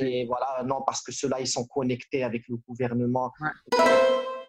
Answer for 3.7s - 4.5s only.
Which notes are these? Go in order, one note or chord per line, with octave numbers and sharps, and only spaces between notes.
B4
E5
C5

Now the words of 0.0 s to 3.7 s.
Et voilà, non, parce que ceux-là, ils sont connectés avec le gouvernement